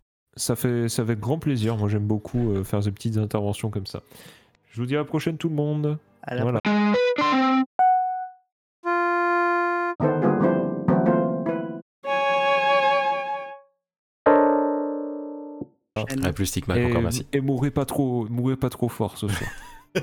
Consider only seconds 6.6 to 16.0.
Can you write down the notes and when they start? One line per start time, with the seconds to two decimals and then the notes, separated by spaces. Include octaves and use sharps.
6.66 G#3
6.94 B4
7.18 D4 C6
7.32 C4
7.79 F#5
8.85 F4
10.00 D3 D#3 B3 A4 C5
10.22 D3 G3 A#3 B3 F4 G#4
10.40 F3 G3 C4 D4 E4 C5
10.88 D3 E3 F#3 A3 B3 C4
11.05 E3 A3 A#3 C4 F4 C5
11.46 E4 B4
12.06 C#5 G#5
14.26 D4 A4 A#4 C5 C#5 D#5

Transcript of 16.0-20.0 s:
prochaine. À plus Stickmac, et, encore merci. et mourrez pas trop, mourrez pas trop fort ce soir.